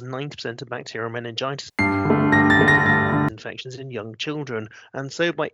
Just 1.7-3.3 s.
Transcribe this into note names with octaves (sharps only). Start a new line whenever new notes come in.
G2 C7
D3 A3
G2 A#6
A6
D3 A3
A#6
G2 A6
D3